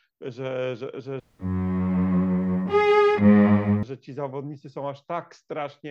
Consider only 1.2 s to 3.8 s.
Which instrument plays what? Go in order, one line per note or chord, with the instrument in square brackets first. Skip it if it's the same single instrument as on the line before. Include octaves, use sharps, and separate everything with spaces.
[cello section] F#2
G#4
G#2